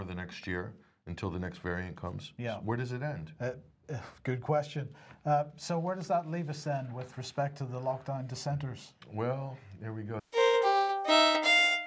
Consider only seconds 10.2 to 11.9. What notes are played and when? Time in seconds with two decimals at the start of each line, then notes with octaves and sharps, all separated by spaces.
10.33 A#4 C5
10.62 G4
11.06 D#4 E5
11.44 F5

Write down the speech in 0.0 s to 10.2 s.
the next year until the next variant comes. Yeah. Where does it end? Uh, Good question. Uh, so where does that leave us then with respect to the lockdown dissenters? Well, there we go.